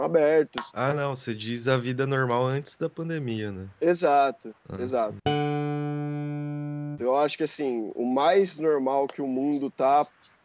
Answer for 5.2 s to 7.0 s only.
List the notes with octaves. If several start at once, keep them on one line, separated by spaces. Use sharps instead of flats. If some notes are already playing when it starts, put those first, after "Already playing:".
D3 F#5